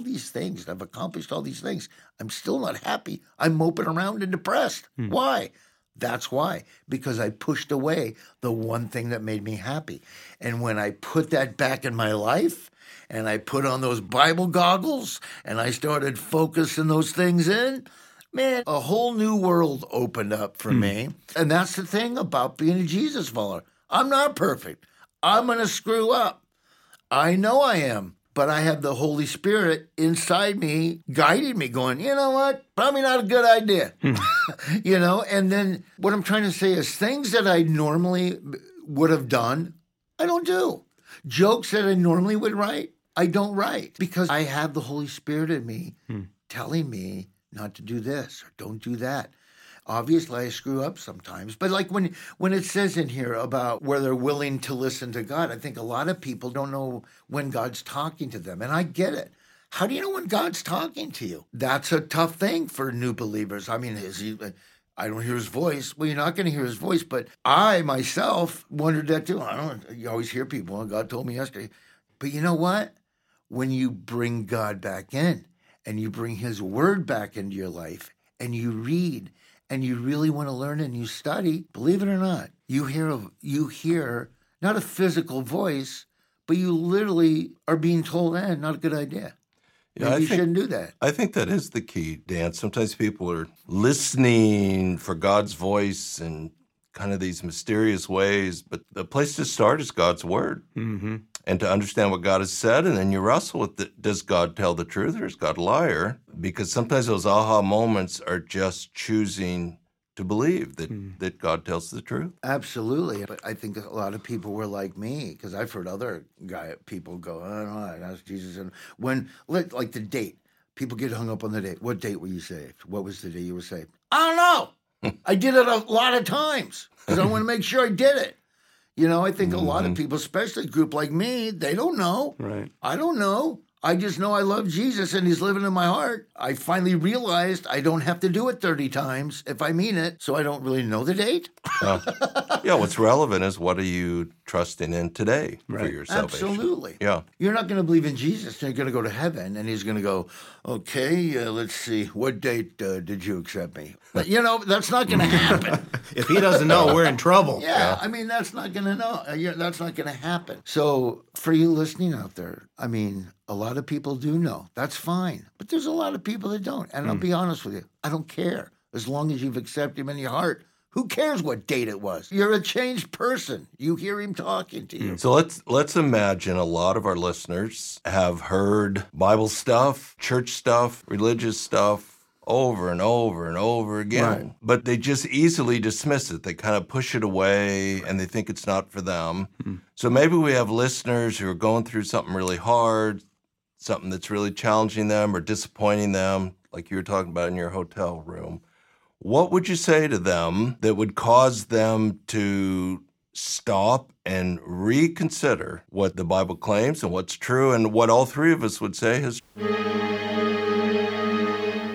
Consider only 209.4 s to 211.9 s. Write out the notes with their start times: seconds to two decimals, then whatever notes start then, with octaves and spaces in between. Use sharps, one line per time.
209.54 G#2 A3 G#4 D#5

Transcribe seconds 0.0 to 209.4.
these things, I've accomplished all these things. I'm still not happy. I'm moping around and depressed. Hmm. Why? That's why, because I pushed away the one thing that made me happy. And when I put that back in my life and I put on those Bible goggles and I started focusing those things in, man, a whole new world opened up for hmm. me. And that's the thing about being a Jesus follower. I'm not perfect. I'm going to screw up. I know I am, but I have the Holy Spirit inside me guiding me, going, you know what? Probably not a good idea. Hmm. you know, and then what I'm trying to say is things that I normally would have done, I don't do. Jokes that I normally would write, I don't write because I have the Holy Spirit in me hmm. telling me not to do this or don't do that. Obviously, I screw up sometimes, but like when when it says in here about where they're willing to listen to God, I think a lot of people don't know when God's talking to them, and I get it. How do you know when God's talking to you? That's a tough thing for new believers. I mean, is he? I don't hear his voice. Well, you're not going to hear his voice, but I myself wondered that too. I don't. You always hear people. God told me yesterday, but you know what? When you bring God back in and you bring His Word back into your life and you read and you really want to learn and you study, believe it or not, you hear a, you hear not a physical voice, but you literally are being told, "Eh, not a good idea. Yeah, Maybe I you think- shouldn't do that." I think that is the key, Dan. Sometimes people are listening for God's voice and kind of these mysterious ways. But the place to start is God's Word. Mm-hmm. And to understand what God has said, and then you wrestle with it. Does God tell the truth or is God a liar? Because sometimes those aha moments are just choosing to believe that, hmm. that God tells the truth. Absolutely, but I think a lot of people were like me because I've heard other guy people go, oh, "I don't know, that's Jesus." And when like, like the date, people get hung up on the date. What date were you saved? What was the day you were saved? I don't know. I did it a lot of times because I want to make sure I did it. You know, I think a lot of mm-hmm. people, especially a group like me, they don't know. Right. I don't know. I just know I love Jesus and he's living in my heart. I finally realized I don't have to do it 30 times if I mean it, so I don't really know the date. Yeah, what's relevant is what are you trusting in today for Right. your salvation? Absolutely. Yeah. You're not going to believe in Jesus. and You're going to go to heaven, and he's going to go, okay, uh, let's see, what date uh, did you accept me? But, you know, that's not going to happen. If he doesn't know, we're in trouble. yeah, I mean, that's not going to know. uh, yeah, That's not going to happen. So, for you listening out there, I mean, a lot of people do know. That's fine. But there's a lot of people that don't. And I'll hmm. be honest with you, I don't care. As long as you've accepted him in your heart, who cares what date it was? You're a changed person. You hear him talking to you. Hmm. So let's let's imagine a lot of our listeners have heard Bible stuff, church stuff, religious stuff over and over and over again. Right. But they just easily dismiss it. They kind of push it away and they think it's not for them. Hmm. So maybe we have listeners who are going through something really hard, something that's really challenging them or disappointing them, like you were talking about in your hotel room. What would you say to them that would cause them to stop and reconsider what the Bible claims and what's true and what all three of us would say has